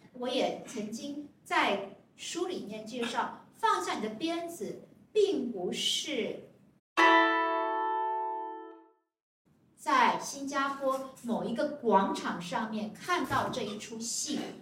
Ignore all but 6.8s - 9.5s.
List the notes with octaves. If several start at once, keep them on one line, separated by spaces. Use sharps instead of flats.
E4 F#4 A4 B5